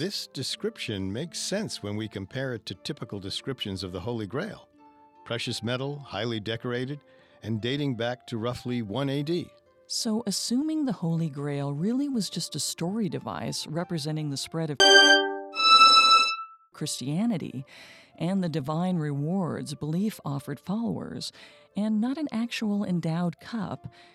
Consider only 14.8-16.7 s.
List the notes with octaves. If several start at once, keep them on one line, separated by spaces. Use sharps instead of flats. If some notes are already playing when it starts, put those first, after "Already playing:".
Already playing: D4 G4 G6
E6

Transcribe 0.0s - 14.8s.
This description makes sense when we compare it to typical descriptions of the Holy Grail precious metal, highly decorated, and dating back to roughly 1 AD. So, assuming the Holy Grail really was just a story device representing the spread of